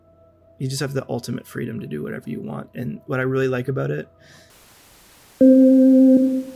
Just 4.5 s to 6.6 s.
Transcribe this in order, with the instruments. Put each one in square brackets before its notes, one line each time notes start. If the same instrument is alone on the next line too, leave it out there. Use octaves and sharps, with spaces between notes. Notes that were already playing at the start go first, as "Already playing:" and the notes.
[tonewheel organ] C4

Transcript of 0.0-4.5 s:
you just have the ultimate freedom to do whatever you want. And what I really like about it,